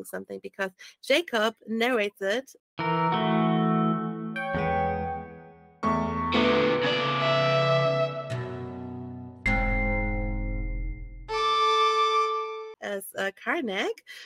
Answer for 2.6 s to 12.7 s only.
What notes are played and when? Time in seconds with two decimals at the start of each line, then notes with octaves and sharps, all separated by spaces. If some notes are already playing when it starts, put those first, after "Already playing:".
2.79 E3 A#4
3.12 E3 A3 F#4
4.36 C#5 G5
4.55 E2 G#3 B3
5.83 E2 A3 C#6
6.34 A#2 D3 A3 B3
6.84 C#3 D5
7.20 E5
8.30 F#2 B2
9.46 E1 G#2 C4 C7
11.29 A4 D6